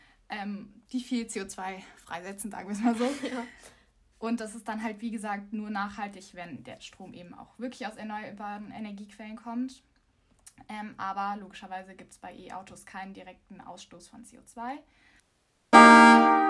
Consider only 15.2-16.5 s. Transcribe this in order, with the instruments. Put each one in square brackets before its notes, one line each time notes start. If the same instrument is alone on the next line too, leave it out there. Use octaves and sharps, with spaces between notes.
[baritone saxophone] A#3 [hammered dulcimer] D#4 G4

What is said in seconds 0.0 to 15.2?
ähm, die viel CO2 freisetzen, sagen wir es mal so. Ja. Und das ist dann halt, wie gesagt, nur nachhaltig, wenn der Strom eben auch wirklich aus erneuerbaren Energiequellen kommt. Ähm, aber logischerweise gibt es bei E-Autos keinen direkten Ausstoß von CO2.